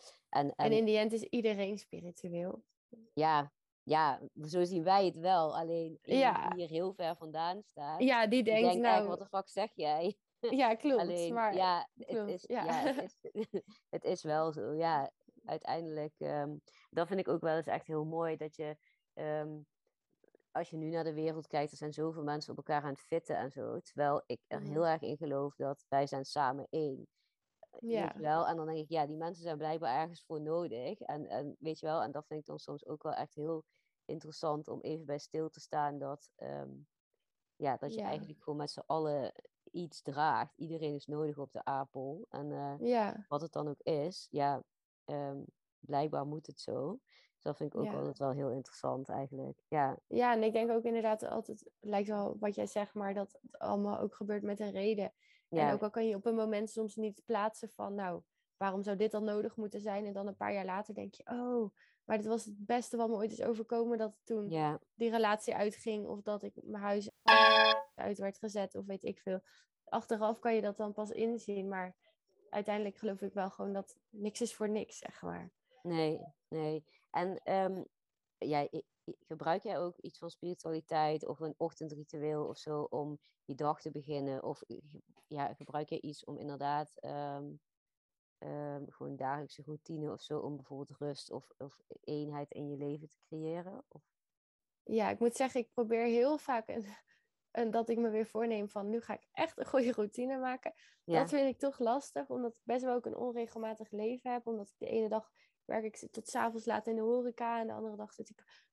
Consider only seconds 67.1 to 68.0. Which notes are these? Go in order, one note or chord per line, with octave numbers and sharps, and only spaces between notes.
A3 C#5 G#5 A5 C#6 G#6 A6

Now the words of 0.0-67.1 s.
En, en, en in die end is iedereen spiritueel. ja, ja, zo zien wij het wel. Alleen Ja. die hier heel ver vandaan staat, Ja, die denkt, denkt nou, wat de fuck zeg jij? ja, klopt. Alleen, maar ja, het is, ja. ja. het, is, het is wel zo. Ja, uiteindelijk, ehm, dat vind ik ook wel eens echt heel mooi. Dat je, ehm, als je nu naar de wereld kijkt, er zijn zoveel mensen op elkaar aan het fitten en zo. Terwijl ik er Mhm. heel erg in geloof dat wij zijn samen één. Ja. Weet je wel? En dan denk ik, ja, die mensen zijn blijkbaar ergens voor nodig. En, en weet je wel, en dat vind ik dan soms ook wel echt heel interessant om even bij stil te staan dat, ehm, ja, dat je Ja. eigenlijk gewoon met z'n allen iets draagt. Iedereen is nodig op de aardbol. En eh, ja, wat het dan ook is, ja, ehm, blijkbaar moet het zo. Dus dat vind ik ook Ja. altijd wel heel interessant eigenlijk. Ja, ja, en ik denk ook inderdaad altijd, het lijkt wel wat jij zegt, maar dat het allemaal ook gebeurt met een reden. ja, En ook al kan je op een moment soms niet plaatsen van, nou, waarom zou dit dan nodig moeten zijn? En dan een paar jaar later denk je, oh, maar dit was het beste wat me ooit is overkomen, dat toen ja, die relatie uitging of dat ik mijn huis